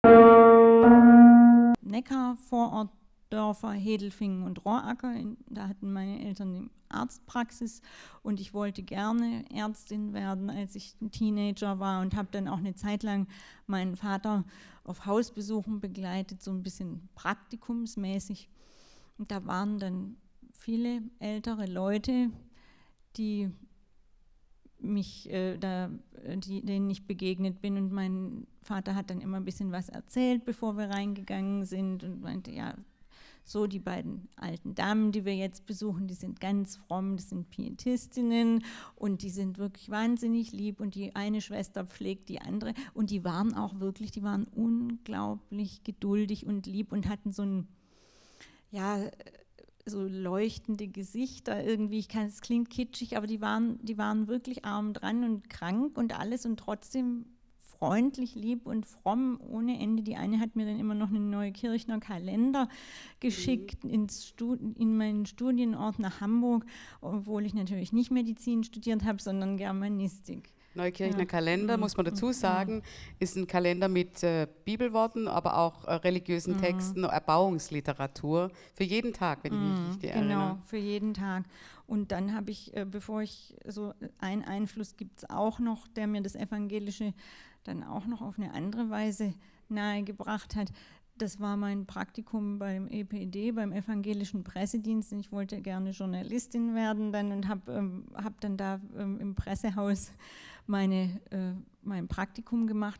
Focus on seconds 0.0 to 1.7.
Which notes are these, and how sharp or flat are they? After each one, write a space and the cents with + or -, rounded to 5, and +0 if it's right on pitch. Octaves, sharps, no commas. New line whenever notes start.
A#3 -30
A#3 +35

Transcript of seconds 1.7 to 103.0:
Neckar-Vorortdörfer, Hedelfingen und Rohracker. Da hatten meine Eltern eine Arztpraxis und ich wollte gerne Ärztin werden, als ich ein Teenager war und habe dann auch eine Zeit lang meinen Vater auf Hausbesuchen begleitet, so ein bisschen praktikumsmäßig. Und da waren dann viele ältere Leute, die mich äh, da, die, denen ich begegnet bin. Und mein Vater hat dann immer ein bisschen was erzählt, bevor wir reingegangen sind und meinte, ja, so die beiden alten Damen, die wir jetzt besuchen, die sind ganz fromm, das sind Pietistinnen und die sind wirklich wahnsinnig lieb und die eine Schwester pflegt die andere. Und die waren auch wirklich, die waren unglaublich geduldig und lieb und hatten so ein, ja, so leuchtende Gesichter irgendwie. Ich kann, es klingt kitschig, aber die waren, die waren wirklich arm dran und krank und alles und trotzdem freundlich, lieb und fromm ohne Ende. Die eine hat mir dann immer noch einen Neukirchner Kalender geschickt mhm. in meinen Studienort nach Hamburg, obwohl ich natürlich nicht Medizin studiert habe, sondern Germanistik. Neukirchner ja. Kalender, muss man dazu mhm. sagen, ist ein Kalender mit äh, Bibelworten, aber auch äh, religiösen mhm. Texten, Erbauungsliteratur für jeden Tag, wenn ich mich mhm. richtig erinnere. Genau, für jeden Tag. Und dann habe ich, äh, bevor ich so einen Einfluss gibt es auch noch, der mir das Evangelische dann auch noch auf eine andere Weise nahegebracht hat das war mein Praktikum beim EPD, beim Evangelischen Pressedienst. Ich wollte gerne Journalistin werden dann und habe ähm, hab dann da ähm, im Pressehaus meine, äh, mein Praktikum gemacht